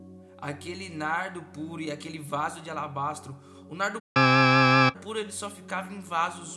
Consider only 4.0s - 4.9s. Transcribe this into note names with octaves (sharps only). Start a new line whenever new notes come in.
C3 G#5 D6 E6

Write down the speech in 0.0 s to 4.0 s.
Aquele nardo puro e aquele vaso de alabastro. O nardo